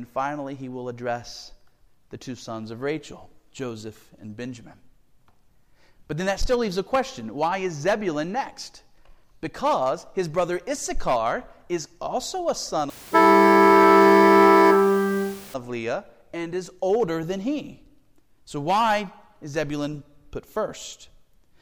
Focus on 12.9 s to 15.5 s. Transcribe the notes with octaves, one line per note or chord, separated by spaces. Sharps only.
G3 E4 G4 A4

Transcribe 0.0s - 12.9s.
finally, he will address the two sons of Rachel, Joseph and Benjamin. But then that still leaves a question why is Zebulun next? Because his brother Issachar is also a son